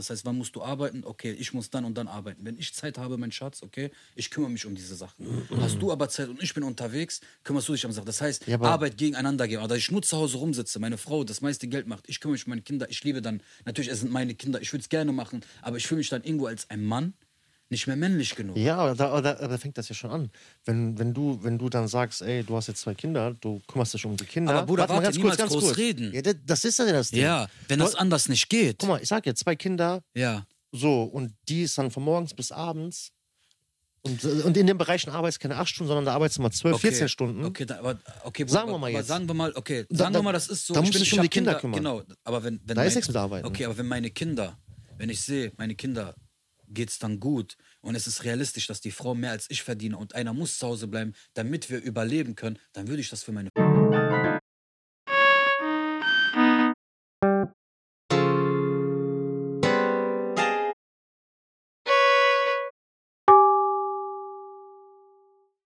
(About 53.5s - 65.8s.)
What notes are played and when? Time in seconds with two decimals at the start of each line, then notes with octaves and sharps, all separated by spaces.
53.56 D3 D#3 F#3 A3 D#4 A4
53.74 C3 G#3
53.92 F#5 G5 A5 D#6 F6 A6
54.09 D#4 C5 F5 B5 F#6 B6
54.24 B3 D4 D#4 F4 G6 G#6
55.10 C#5
55.61 D#4
56.04 G6
56.35 B3 D#4
57.22 G3
58.10 C#3 F3 F4 A4
59.63 G3 B3 C4 B4 C#5 F#5
60.36 G#4 D#5 F5 G5 A5 A#5
61.86 B4 C#5
63.28 G4 G#5 D6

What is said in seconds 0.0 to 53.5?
Das heißt, wann musst du arbeiten? Okay, ich muss dann und dann arbeiten. Wenn ich Zeit habe, mein Schatz, okay, ich kümmere mich um diese Sachen. Hast du aber Zeit und ich bin unterwegs, kümmerst du dich um Sachen. Das heißt, Ja, Arbeit gegeneinander gehen. Oder ich nur zu Hause rumsitze, meine Frau das meiste Geld macht, ich kümmere mich um meine Kinder, ich liebe dann, natürlich, es sind meine Kinder, ich würde es gerne machen, aber ich fühle mich dann irgendwo als ein Mann nicht mehr männlich genug. Ja, aber da, da, da fängt das ja schon an. Wenn, wenn, du, wenn du dann sagst, ey, du hast jetzt zwei Kinder, du kümmerst dich um die Kinder. Aber Bruder, mal warte, niemals groß reden. Ja, das- ist ja das Ding. Ja, wenn das anders nicht geht. Guck mal, ich sag jetzt zwei Kinder, Ja. so, und die ist dann von morgens bis abends. Und, und in dem Bereich arbeitest keine acht Stunden, sondern da arbeitest du mal 12, 14 Stunden. Okay, da, aber, okay, Bruder, Sagen wir mal jetzt. Sagen wir mal, okay, sagen da- wir mal, das ist so. da musst du dich ich um die Kinder kümmern. Genau, aber wenn, wenn Da ist mein- nichts mit Arbeiten. Okay, aber wenn meine Kinder, wenn ich sehe, meine Kinder geht's dann gut und es ist realistisch, dass die Frau mehr als ich verdiene und einer muss zu Hause bleiben, damit wir überleben können, dann würde ich das für meine